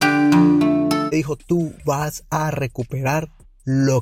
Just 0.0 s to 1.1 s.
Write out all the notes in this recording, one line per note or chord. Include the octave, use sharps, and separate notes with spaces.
D3 G4
F2
A3
A4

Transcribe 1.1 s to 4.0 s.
dijo, tú vas a recuperar lo